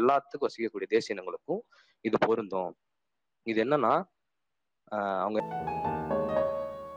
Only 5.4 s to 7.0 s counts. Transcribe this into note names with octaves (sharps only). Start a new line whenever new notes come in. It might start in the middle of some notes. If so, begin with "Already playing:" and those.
Already playing: E3 A3 A5
F#5
D#2
G#5
D#2 A5
G#3 C#5
D#5
C#5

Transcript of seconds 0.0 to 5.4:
எல்லாத்துக்கும் வசிக்கக்கூடிய தேசிய இனங்களுக்கும் இது பொருந்தும். இது என்னன்னா அவங்க